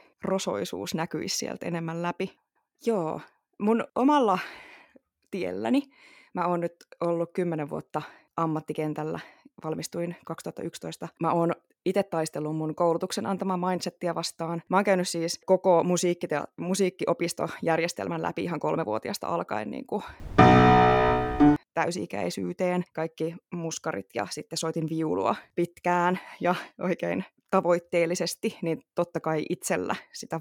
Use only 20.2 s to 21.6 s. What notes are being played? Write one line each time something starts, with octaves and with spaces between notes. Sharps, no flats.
B1
D3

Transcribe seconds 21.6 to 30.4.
täysi-ikäisyyteen. Kaikki muskarit ja sitten soitin viulua pitkään ja oikein tavoitteellisesti, niin totta kai itsellä sitä